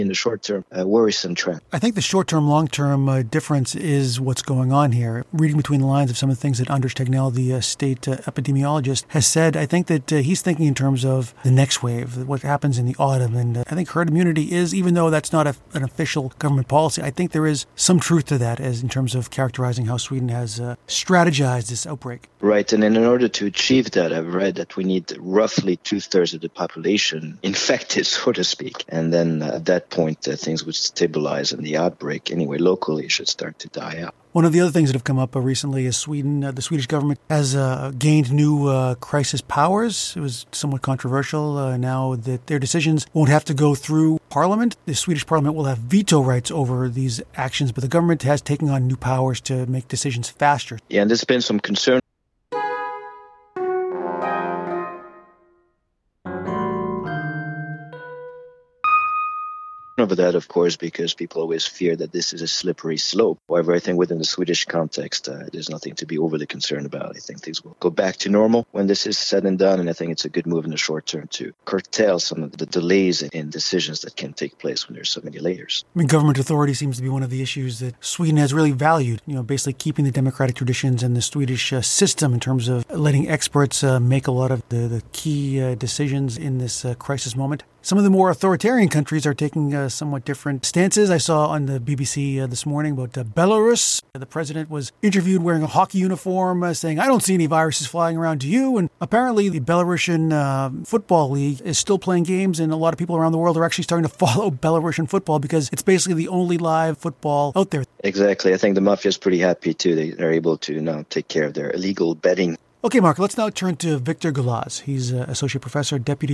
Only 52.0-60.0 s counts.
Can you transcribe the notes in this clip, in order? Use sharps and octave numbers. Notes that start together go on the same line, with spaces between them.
G#4 B4
F#4
F2 F3 G3
D#5 G5 G#5
F4 D#5
F#2 F3 F#3
A1 G3 A3 F#4 B5 C6
D3 D#3 F5 G6
B4
D#6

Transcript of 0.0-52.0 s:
in the short term a worrisome trend. I think the short term, long term uh, difference is what's going on here. Reading between the lines of some of the things that Anders Tegnell, the uh, state uh, epidemiologist, has said, I think that uh, he's thinking in terms of the next wave, what happens in the autumn. And uh, I think herd immunity is, even though that's not a, an official government policy, I think there is some truth to that as in terms of characterizing how Sweden has uh, strategized this outbreak. Right, and in order to achieve that, I've read that we need roughly two thirds of the population infected, so to speak. And then at that point, uh, things would stabilize and the outbreak, anyway, locally, should start to die out. One of the other things that have come up uh, recently is Sweden. Uh, the Swedish government has uh, gained new uh, crisis powers. It was somewhat controversial uh, now that their decisions won't have to go through Parliament. The Swedish Parliament will have veto rights over these actions, but the government has taken on new powers to make decisions faster. Yeah, and there's been some concern